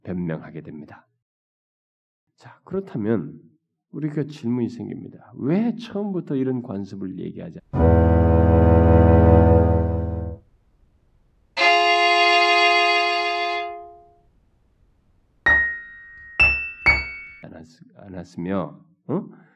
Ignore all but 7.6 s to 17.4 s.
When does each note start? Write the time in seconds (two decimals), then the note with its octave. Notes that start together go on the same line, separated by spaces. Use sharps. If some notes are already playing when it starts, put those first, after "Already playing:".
7.74 E2 G#2
11.57 F4 G#4
15.46 A#6
16.40 E7
16.86 C#7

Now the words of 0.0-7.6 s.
변명하게 됩니다. 자, 그렇다면 우리가 질문이 생깁니다. 왜 처음부터 이런 관습을 얘기하지